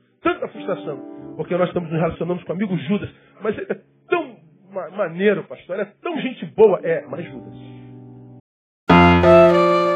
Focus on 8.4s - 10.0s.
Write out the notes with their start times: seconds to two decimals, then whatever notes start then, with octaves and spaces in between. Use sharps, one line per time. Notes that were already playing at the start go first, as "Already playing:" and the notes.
8.90 F2 F5
9.23 F3 E5
9.53 D5